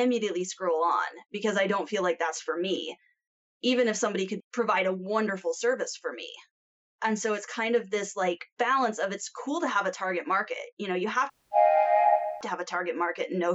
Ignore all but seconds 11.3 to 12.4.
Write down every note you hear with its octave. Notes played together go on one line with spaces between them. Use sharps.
D#5 F5 G5 G#5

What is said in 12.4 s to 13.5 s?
to have a target market and know